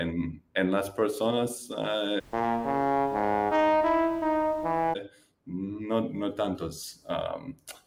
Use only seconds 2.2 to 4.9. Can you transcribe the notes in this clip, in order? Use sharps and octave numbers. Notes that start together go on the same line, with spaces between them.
A#2
C#3
G#2
D#4
E4
D#4
E3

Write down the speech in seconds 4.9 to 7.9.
no, no tantos, um,